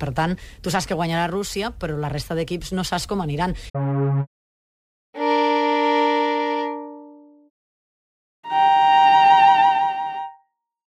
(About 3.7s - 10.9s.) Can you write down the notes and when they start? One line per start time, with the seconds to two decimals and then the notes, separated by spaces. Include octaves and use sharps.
3.75 C#3
5.17 D4 A#4
8.48 G5 A#5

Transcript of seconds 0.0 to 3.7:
per tant, tu saps que guanyarà Rússia, però la resta d'equips no saps com aniran,